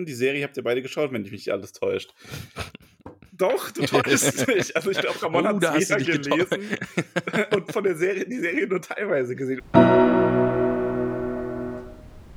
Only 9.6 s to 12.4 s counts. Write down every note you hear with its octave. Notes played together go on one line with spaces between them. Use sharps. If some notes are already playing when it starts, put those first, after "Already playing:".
B1 B2 E4 A#5